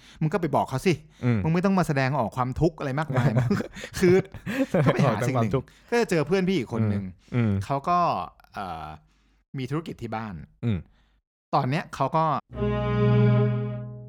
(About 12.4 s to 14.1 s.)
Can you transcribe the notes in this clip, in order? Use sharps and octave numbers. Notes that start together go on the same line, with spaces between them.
B1 G#3